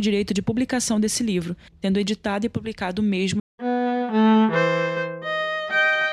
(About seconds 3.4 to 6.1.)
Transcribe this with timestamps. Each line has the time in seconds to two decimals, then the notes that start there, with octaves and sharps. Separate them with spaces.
3.61 B3
4.11 A3
4.51 E3 C5
5.24 D#5
5.70 D#5 G5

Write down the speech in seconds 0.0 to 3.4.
direito de publicação desse livro, tendo editado e publicado o mesmo